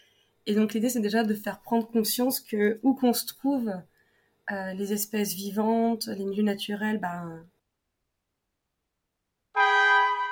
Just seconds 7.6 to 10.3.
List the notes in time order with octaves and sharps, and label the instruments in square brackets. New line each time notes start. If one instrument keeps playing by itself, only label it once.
[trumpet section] G#4 G5 [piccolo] B5